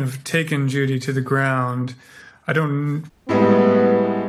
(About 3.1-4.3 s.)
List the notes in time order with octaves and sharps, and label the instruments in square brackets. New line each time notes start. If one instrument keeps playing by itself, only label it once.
[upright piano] A2 G3 G#3 [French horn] B3